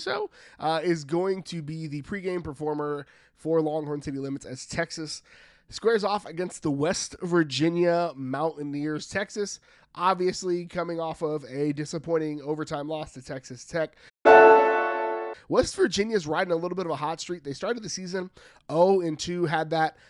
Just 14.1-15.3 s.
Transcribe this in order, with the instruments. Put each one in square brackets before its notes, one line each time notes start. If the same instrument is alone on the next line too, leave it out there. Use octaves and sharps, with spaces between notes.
[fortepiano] F4 A4 C#5 E5 F#5 A5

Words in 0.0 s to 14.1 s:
so, uh, is going to be the pregame performer for Longhorn City Limits as Texas squares off against the West Virginia Mountaineers. Texas, obviously, coming off of a disappointing overtime loss to Texas Tech.